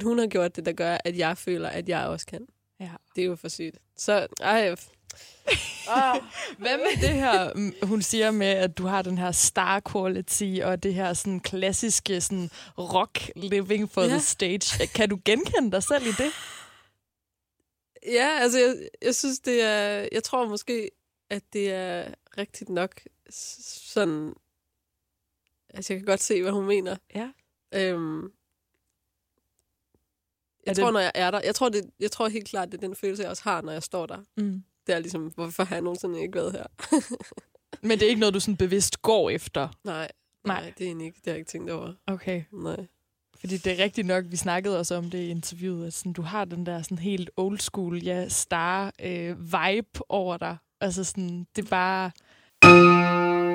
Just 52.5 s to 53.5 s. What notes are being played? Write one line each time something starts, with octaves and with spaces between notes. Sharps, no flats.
F3 D#6 D#7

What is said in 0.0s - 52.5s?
hun har gjort det, der gør, at jeg føler, at jeg også kan. Ja. Det er jo for sygt. Så, ej, ah, Hvad med det her, hun siger med, at du har den her star quality, og det her sådan klassiske sådan rock living for Ja. the stage. Kan du genkende dig selv i det? Ja, altså jeg, jeg synes, det er... Jeg tror måske, at det er rigtigt nok sådan... Altså jeg kan godt se, hvad hun mener. Ja. Øhm, Er jeg det- tror, når jeg er der... Jeg tror, det, jeg tror helt klart, det er den følelse, jeg også har, når jeg står der. Mm. Det er ligesom, hvorfor har jeg nogensinde ikke været her? Men det er ikke noget, du sådan bevidst går efter? Nej, Nej. nej, det er ikke. Det har jeg ikke tænkt over. Okay. Nej. Fordi det er rigtigt nok, vi snakkede også om det i interviewet, at sådan, du har den der sådan helt old school, ja, star øh, vibe over dig. Altså sådan, det er bare